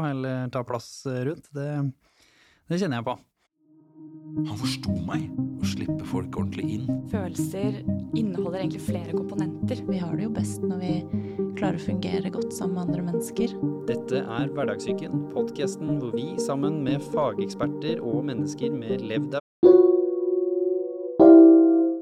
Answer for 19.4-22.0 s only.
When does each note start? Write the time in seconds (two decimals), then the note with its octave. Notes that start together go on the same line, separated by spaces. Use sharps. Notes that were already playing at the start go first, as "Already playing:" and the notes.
19.63 F4 F#4 B4 C#5
21.20 E4 G4 C5 D5 F5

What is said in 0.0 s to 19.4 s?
eller ta plass uh, rundt. Det, det kjenner jeg på. Han forsto meg. Å slippe folk ordentlig inn. Følelser inneholder egentlig flere komponenter. Vi har det jo best når vi klarer å fungere godt sammen med andre mennesker. Dette er Hverdagssyken, podkasten hvor vi sammen med fageksperter og mennesker med levd